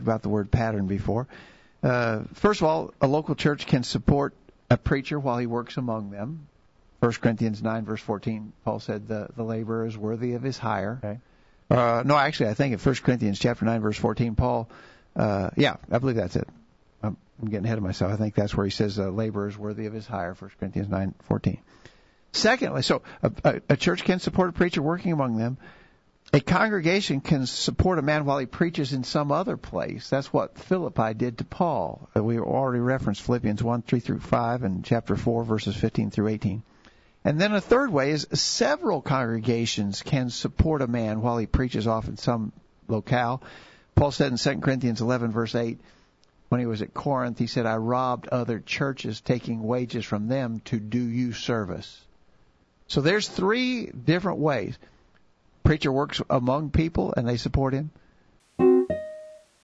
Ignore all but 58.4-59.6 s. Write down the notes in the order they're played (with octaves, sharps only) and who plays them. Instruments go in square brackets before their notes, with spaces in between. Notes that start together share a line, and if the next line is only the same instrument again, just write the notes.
[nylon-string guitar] C4 F#4
D#5